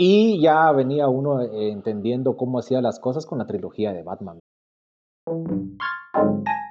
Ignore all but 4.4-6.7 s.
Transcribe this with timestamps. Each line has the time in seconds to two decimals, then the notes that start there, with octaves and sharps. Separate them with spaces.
5.27 E3
5.46 B1 G2
5.80 C6 C#6 F6 G#6 A6
6.14 G#2 D3 F#3 G#3 C4 F4
6.46 G#5 A5 A#6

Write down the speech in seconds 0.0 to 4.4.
Y ya venía uno eh, entendiendo cómo hacía las cosas con la trilogía de Batman,